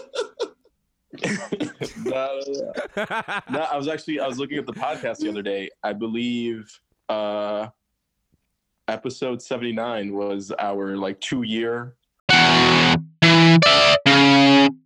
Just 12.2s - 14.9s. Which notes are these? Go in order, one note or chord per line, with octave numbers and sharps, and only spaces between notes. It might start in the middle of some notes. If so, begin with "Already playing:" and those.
E2 F#4
E3
D5 E5
C#3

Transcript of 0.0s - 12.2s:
no, no, no. No, I was actually I was looking at the podcast the other day. I believe uh episode 79 was our like two year